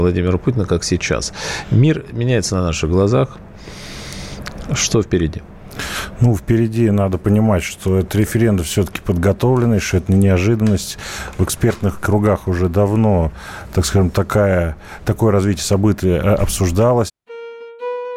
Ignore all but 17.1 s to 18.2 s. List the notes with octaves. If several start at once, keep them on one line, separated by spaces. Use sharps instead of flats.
A#4
B4